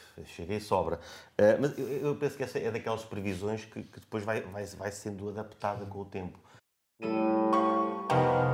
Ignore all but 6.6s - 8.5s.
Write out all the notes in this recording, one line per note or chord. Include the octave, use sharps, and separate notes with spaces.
A2 G3 A4 D#7
F3 C#6
F1 C3 D#3 F3 G3 B3 F6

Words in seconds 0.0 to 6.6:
chega e sobra. Uh, mas eu, eu, penso que essa é daquelas previsões que, que depois vai, vai, vai sendo adaptada com o tempo.